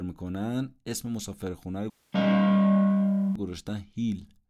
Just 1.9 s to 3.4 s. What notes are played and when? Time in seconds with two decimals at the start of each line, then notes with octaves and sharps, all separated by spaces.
2.14 G3 D#5 F5